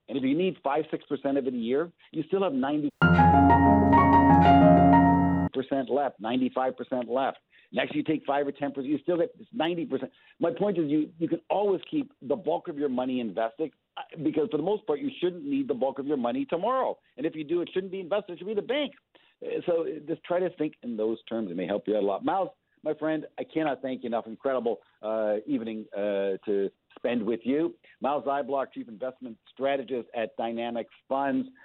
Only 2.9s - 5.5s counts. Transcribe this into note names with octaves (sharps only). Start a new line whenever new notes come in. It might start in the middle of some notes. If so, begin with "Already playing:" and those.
F2 F6
F2 G#5
C#3 F5
C#3 A#5
G#3
C#3
A#5
C#3 C#6
C#3 A#5
F2 G#5
C#3 F5
F2 D#5
C#3 F5
A#5